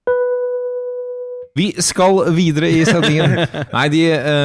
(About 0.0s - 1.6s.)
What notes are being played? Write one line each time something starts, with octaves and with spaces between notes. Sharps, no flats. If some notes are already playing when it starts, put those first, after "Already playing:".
B4